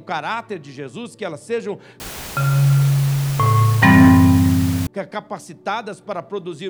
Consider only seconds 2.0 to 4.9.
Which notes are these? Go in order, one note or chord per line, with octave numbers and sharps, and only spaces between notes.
C#3
A2
F#2 E3 G3 C4 B5 A6